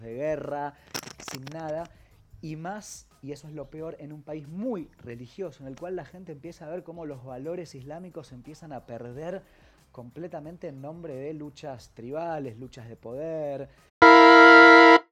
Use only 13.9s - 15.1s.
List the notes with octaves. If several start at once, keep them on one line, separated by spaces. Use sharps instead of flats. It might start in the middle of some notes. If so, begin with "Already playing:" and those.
E4 A#4 F5 B5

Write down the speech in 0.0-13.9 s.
de guerra, sin nada. Y más, y eso es lo peor, en un país muy religioso, en el cual la gente empieza a ver cómo los valores islámicos empiezan a perder completamente en nombre de luchas tribales, luchas de poder